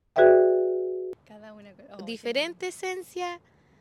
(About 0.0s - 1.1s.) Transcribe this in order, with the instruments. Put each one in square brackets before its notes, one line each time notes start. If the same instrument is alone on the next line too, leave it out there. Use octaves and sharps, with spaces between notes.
[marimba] F#4 G#4 B4 D5 E5 G5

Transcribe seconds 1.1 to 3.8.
Cada una. oh, Diferente esencia